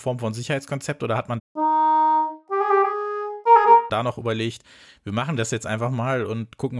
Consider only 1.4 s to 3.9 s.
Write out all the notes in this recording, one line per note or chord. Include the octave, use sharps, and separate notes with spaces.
D#4
G4
G#4
G4
G#4
A#4
G#4
A#4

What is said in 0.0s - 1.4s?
Form von Sicherheitskonzept oder hat man